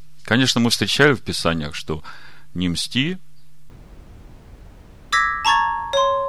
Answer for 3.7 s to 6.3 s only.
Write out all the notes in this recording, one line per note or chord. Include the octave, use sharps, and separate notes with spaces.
D6 E6 G#6 A#6 B6
A5 A#5 C#6 G#6 A6
C#5 C6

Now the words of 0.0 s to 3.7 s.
Конечно, мы встречали в Писаниях, что не мсти,